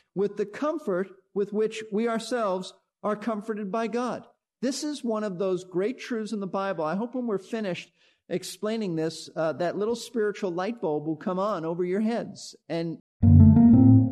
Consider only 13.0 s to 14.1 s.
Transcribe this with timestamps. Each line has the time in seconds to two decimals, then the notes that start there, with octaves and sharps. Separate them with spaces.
13.23 F#2 D3 A#3
13.40 A3
13.56 A#3
13.73 A2 C4